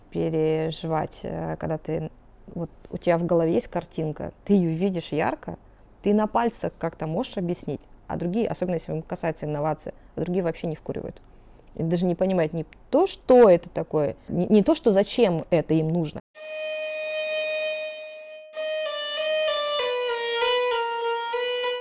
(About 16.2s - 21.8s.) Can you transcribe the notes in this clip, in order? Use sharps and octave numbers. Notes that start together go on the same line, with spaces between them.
D#5
D#5
D5
D#5
D5
B4
A#4
B4
A#4
A#4
B4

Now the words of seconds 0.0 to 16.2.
переживать, э, когда ты вот у тебя в голове есть картинка, ты ее видишь ярко, ты на пальцах как-то можешь объяснить, а другие, особенно если касается инноваций, а другие вообще не вкуривают даже не понимают не то, что это такое, не, не то, что зачем это им нужно,